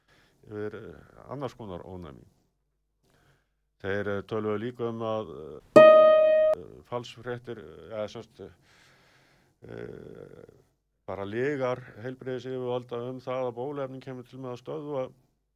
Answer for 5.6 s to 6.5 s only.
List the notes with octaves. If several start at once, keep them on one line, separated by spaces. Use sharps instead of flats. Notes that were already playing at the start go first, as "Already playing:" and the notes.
D#5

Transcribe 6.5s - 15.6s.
falsfréttir, eða semst, uh, bara legar heilbreyðis yfirvalda um það að bólefning kemur til með að stöðva